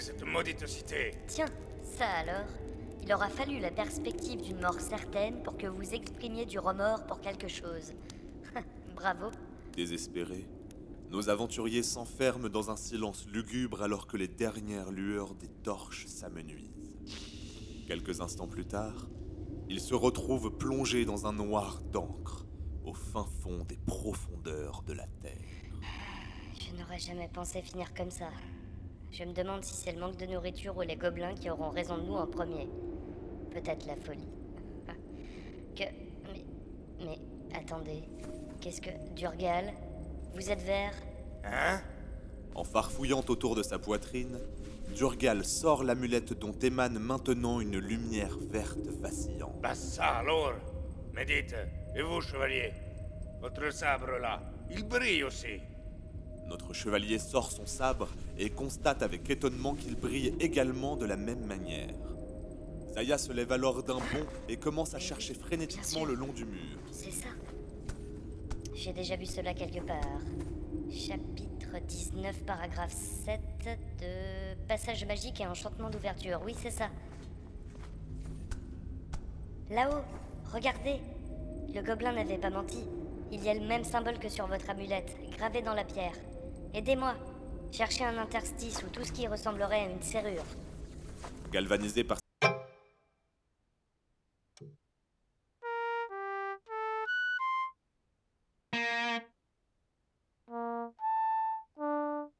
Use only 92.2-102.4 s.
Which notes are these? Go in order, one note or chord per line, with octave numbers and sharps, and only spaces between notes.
G4 G#4 C5 E5 G5 G#5
A#4
G4
A4
F#6
C6
A#3
A#3
A5
D4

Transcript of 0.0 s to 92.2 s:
cette maudite cité? Tiens, ça alors Il aura fallu la perspective d'une mort certaine pour que vous exprimiez du remords pour quelque chose. Bravo. Désespérés, nos aventuriers s'enferment dans un silence lugubre alors que les dernières lueurs des torches s'amenuisent. Quelques instants plus tard, ils se retrouvent plongés dans un noir d'encre, au fin fond des profondeurs de la Terre. Je n'aurais jamais pensé finir comme ça. Je me demande si c'est le manque de nourriture ou les gobelins qui auront raison de nous en premier. Peut-être la folie. Que. Mais. Mais. Attendez. Qu'est-ce que. Durgal Vous êtes vert? Hein? En farfouillant autour de sa poitrine, Durgal sort l'amulette dont émane maintenant une lumière verte vacillante. Bah ça alors Mais dites, et vous, chevalier Votre sabre là, il brille aussi. Notre chevalier sort son sabre et constate avec étonnement qu'il brille également de la même manière. Zaya se lève alors d'un bond et commence à chercher frénétiquement le long du mur. C'est ça. J'ai déjà vu cela quelque part. Chapitre 19, paragraphe 7 de Passage magique et enchantement d'ouverture. Oui, c'est ça. Là-haut, regardez. Le gobelin n'avait pas menti. Il y a le même symbole que sur votre amulette, gravé dans la pierre. Aidez-moi. Cherchez un interstice ou tout ce qui ressemblerait à une serrure. Galvanisés par